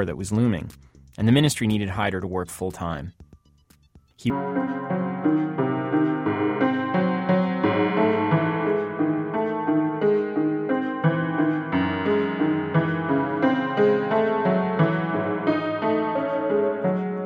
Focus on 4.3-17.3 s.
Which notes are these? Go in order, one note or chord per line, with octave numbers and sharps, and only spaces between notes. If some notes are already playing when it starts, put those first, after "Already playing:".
Already playing: C#3 F#3
C4
F#3
D#3
C3
D#3
G#2
C4
F#3
F#3
G#2
A3
E3
G#3
D#3
A3
D#3
G#3
D#3
C4
E3
D#3
F#2
G#3
D#3
E3
C#3
C4
G#3
A3
F#3
E3
G#2
D#4
A3
C#4
G#3
F#3